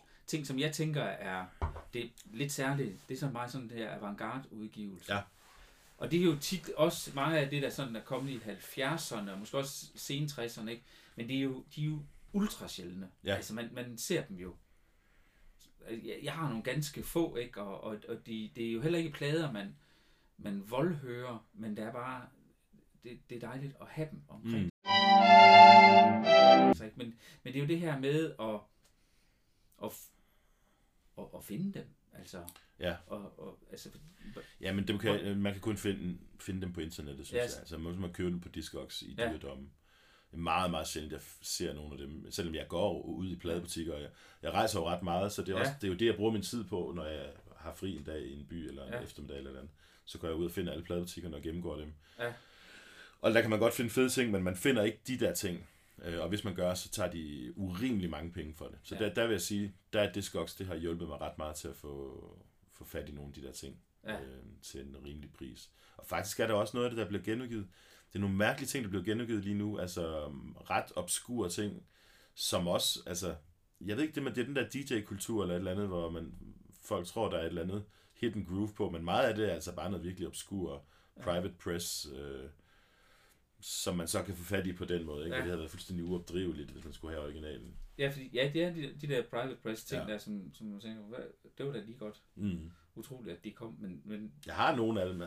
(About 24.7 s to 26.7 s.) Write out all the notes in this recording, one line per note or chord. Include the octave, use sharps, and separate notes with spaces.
A2 G3 G5 B5
F5 A5
C3 E3 G3 E5 G5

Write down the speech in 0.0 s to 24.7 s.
ting, som jeg tænker er det er lidt særligt. Det er så meget sådan det her avantgarde udgivelse. Ja. Og det er jo tit også mange af det, der sådan er kommet i 70'erne, og måske også sen 60'erne, ikke? Men det er jo, de er jo ultra sjældne. Ja. Altså man, man ser dem jo jeg har nogle ganske få, ikke? Og, og, og de, det er jo heller ikke plader, man, man voldhører, men det er bare, det, det er dejligt at have dem omkring mm.